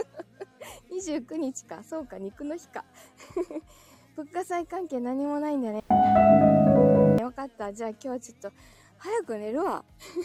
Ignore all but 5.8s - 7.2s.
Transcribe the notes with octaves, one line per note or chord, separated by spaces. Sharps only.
G#2 F#5
E5
D#3 A3 C#4
D#5
G#2 C#5
B4
B4
D#3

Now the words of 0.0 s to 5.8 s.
29日か。そうか、肉の日か。物価祭関係何もないんだね。